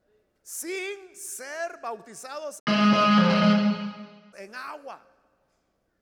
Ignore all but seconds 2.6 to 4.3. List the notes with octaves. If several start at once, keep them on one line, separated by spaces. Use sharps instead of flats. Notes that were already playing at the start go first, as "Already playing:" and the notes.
G#3
G#3
F3
G#3
G#3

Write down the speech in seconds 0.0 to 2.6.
sin ser bautizados